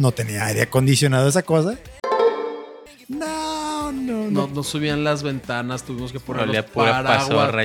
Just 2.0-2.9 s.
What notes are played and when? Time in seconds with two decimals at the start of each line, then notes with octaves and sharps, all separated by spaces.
2.04 C5
2.12 A4
2.19 A#4
2.27 D4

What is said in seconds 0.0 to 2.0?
No tenía aire acondicionado esa cosa.